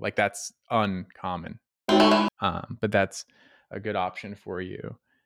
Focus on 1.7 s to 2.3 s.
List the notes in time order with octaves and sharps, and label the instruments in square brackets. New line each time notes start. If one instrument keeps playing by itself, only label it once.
[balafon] G#3 D#4 F#4 C#5 [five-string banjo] C4
[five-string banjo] A3
E3